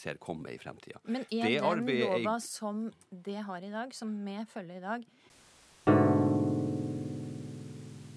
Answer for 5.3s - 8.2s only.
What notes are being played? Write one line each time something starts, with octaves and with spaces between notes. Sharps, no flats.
G#2 B2 D3 A3